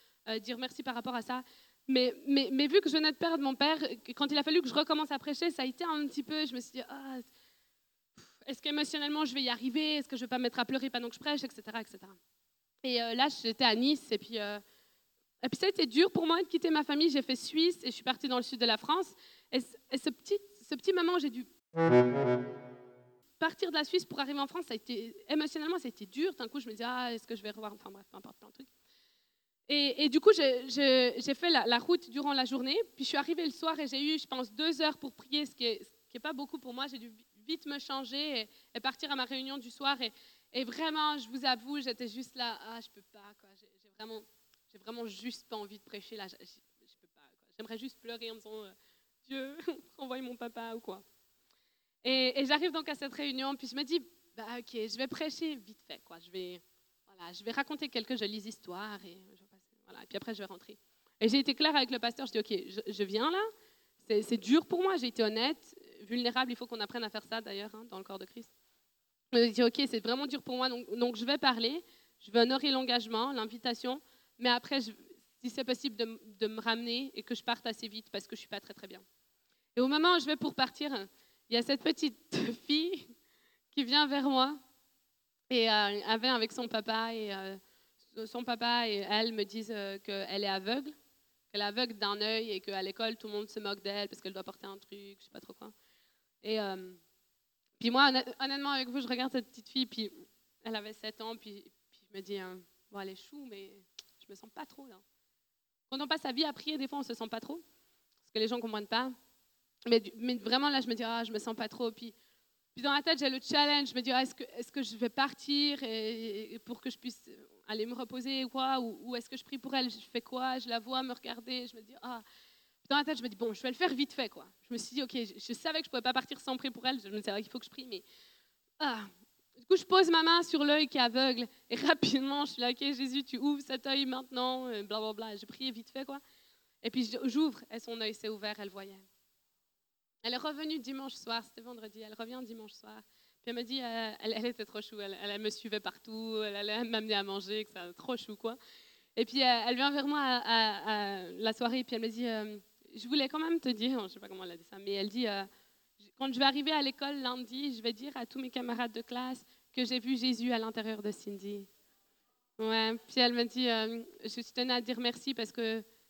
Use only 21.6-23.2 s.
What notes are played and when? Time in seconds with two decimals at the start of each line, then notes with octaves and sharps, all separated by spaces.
21.76 E3
21.88 B2
22.11 C#3
22.22 B2